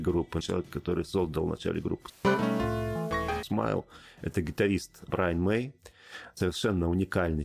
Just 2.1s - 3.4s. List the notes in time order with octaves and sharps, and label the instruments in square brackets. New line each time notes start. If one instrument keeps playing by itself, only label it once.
[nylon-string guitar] C3 G3 C4 [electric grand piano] A3 B5 F#6
[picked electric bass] B2 G3 [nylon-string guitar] A3 [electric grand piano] C#4 D#4
[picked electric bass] C2 A2 [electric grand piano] F4
[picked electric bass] E3
[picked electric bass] D#1 [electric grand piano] E3 C#6 A#6
[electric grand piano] G1 G#4 G5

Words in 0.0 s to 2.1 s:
группы, человек, который создал в начале группы